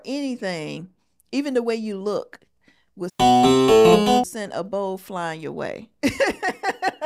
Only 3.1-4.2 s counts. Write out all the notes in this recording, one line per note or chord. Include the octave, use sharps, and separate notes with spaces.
B2 B3
C3 C4
A2 A3
F3
G#3
B3